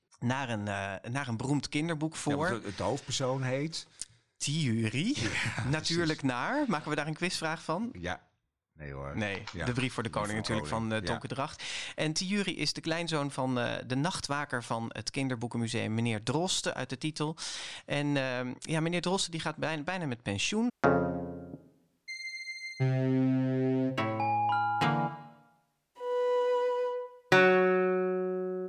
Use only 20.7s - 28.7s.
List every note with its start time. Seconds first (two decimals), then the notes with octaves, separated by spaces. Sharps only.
20.84 F2 C#3
22.08 C7
22.80 C3
23.98 A2 E4 C#5
24.20 G#5
24.49 B5 F6
24.81 D3 E3 A#3
26.00 B4
27.32 F#3